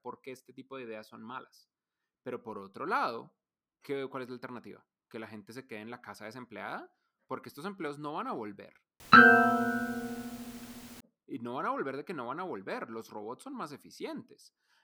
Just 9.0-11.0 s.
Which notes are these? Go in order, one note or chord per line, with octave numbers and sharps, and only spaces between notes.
A#3 B3 E6 F#6 G6